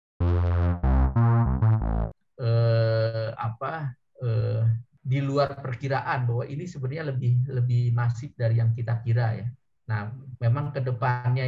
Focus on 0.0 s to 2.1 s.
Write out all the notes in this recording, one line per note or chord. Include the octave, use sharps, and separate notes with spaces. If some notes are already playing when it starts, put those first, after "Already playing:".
F2
C2
A#2
C2
A2
A1